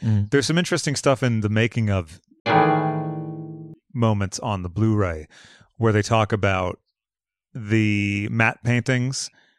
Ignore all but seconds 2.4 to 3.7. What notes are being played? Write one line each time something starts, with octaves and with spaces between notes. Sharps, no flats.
A2 D#3 E3 A3 G#4 D5